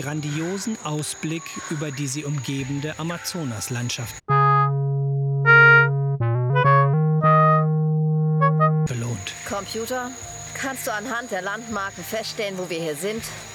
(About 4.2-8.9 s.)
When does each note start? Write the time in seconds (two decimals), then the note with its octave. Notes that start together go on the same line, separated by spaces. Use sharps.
4.29 C#3 G#4
5.47 A#4
6.20 A#2
6.35 B2
6.50 C#3 B4
6.64 C#3 C#5
6.93 D#3
7.23 D#3 D#5
8.41 C#5
8.60 D#5